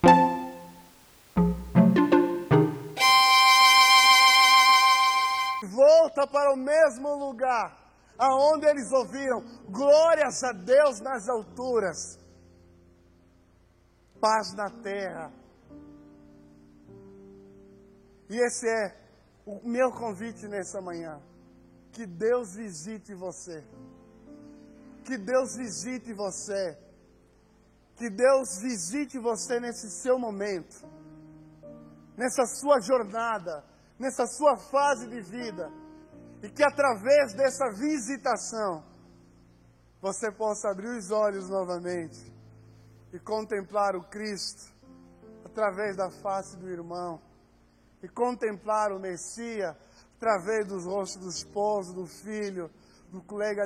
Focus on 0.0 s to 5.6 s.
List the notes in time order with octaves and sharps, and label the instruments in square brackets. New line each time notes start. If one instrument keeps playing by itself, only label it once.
[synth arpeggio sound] F3 C4 A5
[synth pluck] B1 F3 G#4
C3 F3 F#3 A3
D4 F4
D4 F4 C5
C3 D#3 D4 D#4 G#4
[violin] G5 C6